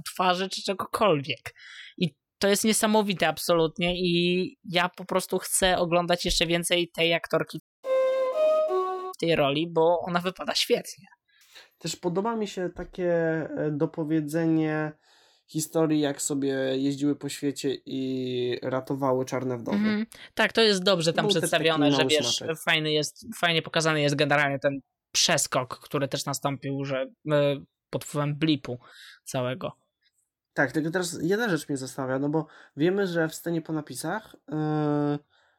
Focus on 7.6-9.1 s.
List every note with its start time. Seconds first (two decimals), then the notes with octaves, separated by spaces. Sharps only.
7.86 C5
8.34 D#5
8.70 F#4